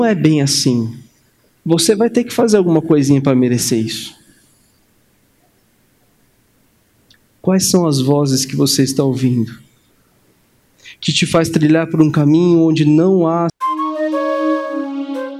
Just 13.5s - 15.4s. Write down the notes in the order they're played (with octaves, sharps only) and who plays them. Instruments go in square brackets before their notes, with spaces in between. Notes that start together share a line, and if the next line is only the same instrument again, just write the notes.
[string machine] D#4 [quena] C6
[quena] C#6
D#5
C#5
[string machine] C#4
[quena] C5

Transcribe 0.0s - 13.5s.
é bem assim. Você vai ter que fazer alguma coisinha para merecer isso. Quais são as vozes que você está ouvindo? Que te faz trilhar por um caminho onde não há